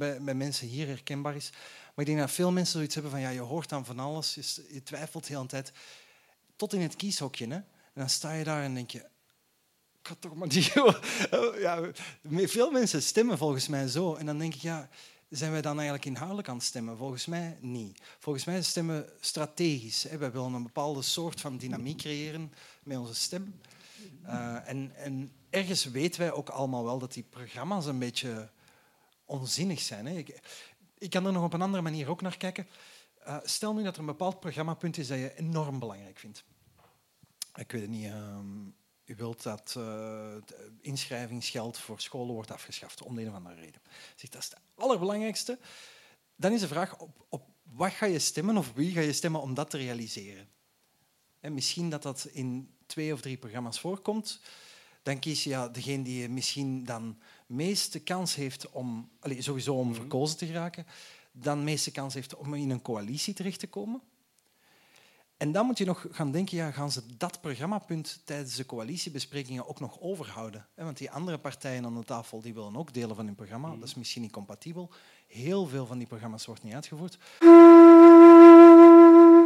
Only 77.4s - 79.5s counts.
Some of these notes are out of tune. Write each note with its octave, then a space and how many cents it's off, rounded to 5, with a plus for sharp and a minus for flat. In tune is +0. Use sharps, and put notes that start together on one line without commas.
E4 +30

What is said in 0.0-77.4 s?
bij, bij mensen hier herkenbaar is, maar ik denk dat veel mensen zoiets hebben van, ja, je hoort dan van alles, je, twijfelt de hele tijd, tot in het kieshokje. En dan sta je daar en denk je, ik had toch maar die... ja, veel mensen stemmen volgens mij zo. En dan denk ik, ja, zijn wij dan eigenlijk inhoudelijk aan het stemmen? Volgens mij niet. Volgens mij stemmen we strategisch. Hè. Wij willen een bepaalde soort van dynamiek creëren met onze stem. Uh, en, en, ergens weten wij ook allemaal wel dat die programma's een beetje onzinnig zijn. Hè. Ik, ik, kan er nog op een andere manier ook naar kijken. Uh, stel nu dat er een bepaald programmapunt is dat je enorm belangrijk vindt. Ik weet het niet... Um, u wilt dat uh, inschrijvingsgeld voor scholen wordt afgeschaft, om de een of andere reden. Zegt, dat is het allerbelangrijkste. Dan is de vraag, op, op wat ga je stemmen of wie ga je stemmen om dat te realiseren? En misschien dat dat in twee of drie programma's voorkomt. Dan kies je ja, degene die misschien dan meeste kans heeft om, allez, sowieso om verkozen te geraken, dan meeste kans heeft om in een coalitie terecht te komen. En dan moet je nog gaan denken, ja, gaan ze dat programmapunt tijdens de coalitiebesprekingen ook nog overhouden? Want die andere partijen aan de tafel die willen ook delen van hun programma. Dat is misschien niet compatibel. Heel veel van die programma's wordt niet uitgevoerd.